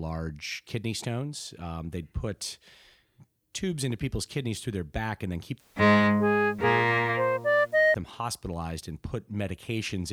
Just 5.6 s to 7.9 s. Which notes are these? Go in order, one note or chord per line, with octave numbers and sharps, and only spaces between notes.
G#2 G#3
G#4
A#2 A#3 G#4
C5
D5
D#5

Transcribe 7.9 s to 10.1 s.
them hospitalized and put medications